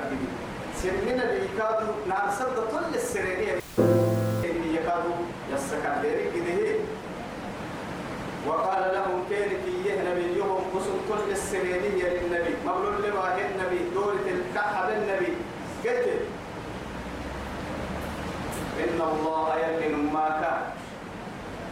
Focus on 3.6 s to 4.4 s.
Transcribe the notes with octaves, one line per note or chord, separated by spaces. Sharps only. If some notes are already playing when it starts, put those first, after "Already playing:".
A2 F3 C4